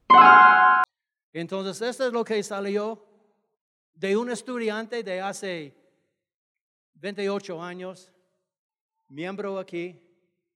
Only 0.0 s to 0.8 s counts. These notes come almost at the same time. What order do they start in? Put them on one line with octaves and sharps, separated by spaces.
C6 F#5 E6 G#5 F6